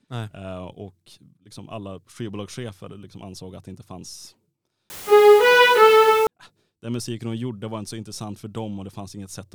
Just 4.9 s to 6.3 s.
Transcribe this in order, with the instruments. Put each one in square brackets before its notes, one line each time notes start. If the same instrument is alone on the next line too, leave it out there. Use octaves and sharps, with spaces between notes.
[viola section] G#4
B4
A4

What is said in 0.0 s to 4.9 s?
Eh, och liksom alla skivbolagschefer liksom ansåg att det inte fanns